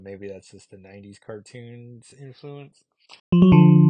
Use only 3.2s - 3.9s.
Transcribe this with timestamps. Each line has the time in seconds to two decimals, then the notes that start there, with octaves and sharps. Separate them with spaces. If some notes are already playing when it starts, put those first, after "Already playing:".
3.32 F3
3.42 F#3
3.52 D3 F3